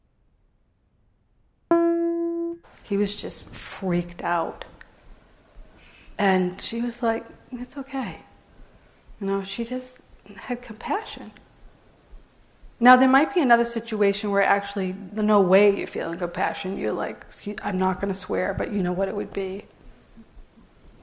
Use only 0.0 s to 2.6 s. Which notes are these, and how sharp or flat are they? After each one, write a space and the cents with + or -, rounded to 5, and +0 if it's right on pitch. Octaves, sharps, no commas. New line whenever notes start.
E4 +45